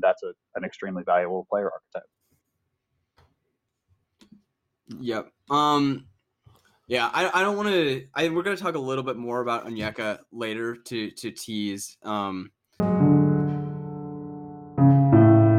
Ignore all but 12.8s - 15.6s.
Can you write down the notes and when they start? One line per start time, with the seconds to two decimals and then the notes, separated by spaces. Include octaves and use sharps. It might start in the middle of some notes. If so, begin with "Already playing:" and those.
Already playing: F#3 G#3
13.00 D3
14.78 C#3
15.12 A2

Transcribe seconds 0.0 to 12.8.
that's a, an extremely valuable player archetype. Yep. Um yeah, I, I don't want to I we're going to talk a little bit more about Onyeka later to to tease um